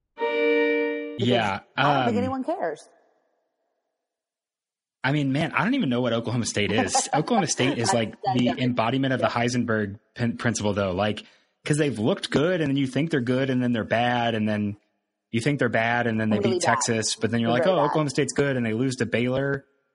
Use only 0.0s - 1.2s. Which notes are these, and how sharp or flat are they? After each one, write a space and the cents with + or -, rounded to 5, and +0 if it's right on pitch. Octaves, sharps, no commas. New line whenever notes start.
D4 +0 A#4 +0